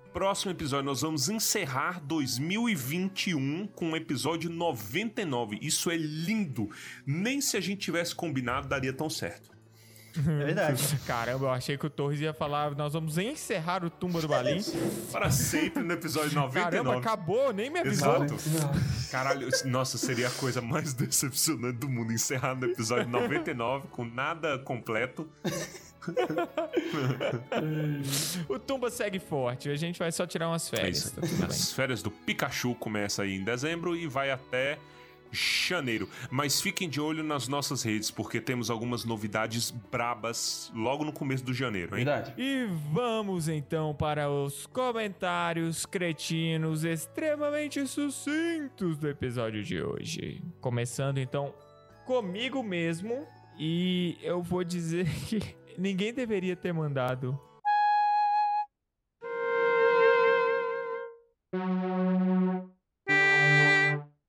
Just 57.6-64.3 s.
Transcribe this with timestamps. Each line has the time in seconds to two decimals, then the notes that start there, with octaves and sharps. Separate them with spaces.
57.65 G#5
59.26 A#4 C5
61.53 F#3
63.09 D3 G4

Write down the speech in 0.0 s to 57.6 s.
Próximo episódio, nós vamos encerrar 2021 com o episódio 99. Isso é lindo. Nem se a gente tivesse combinado, daria tão certo. É verdade. Caramba, eu achei que o Torres ia falar, nós vamos encerrar o Tumba do Balim. Para sempre no episódio 99. Caramba, acabou, nem me avisou. Exato. Caralho, nossa, seria a coisa mais decepcionante do mundo encerrar no episódio 99 com nada completo. O Tumba segue forte, a gente vai só tirar umas É férias, isso. tá tudo bem. As férias do Pikachu começa aí em dezembro e vai até janeiro. Mas fiquem de olho nas nossas redes, porque temos algumas novidades brabas logo no começo do janeiro, hein? Verdade. E vamos então para os comentários cretinos extremamente sucintos do episódio de hoje. Começando então comigo mesmo, e eu vou dizer que ninguém deveria ter mandado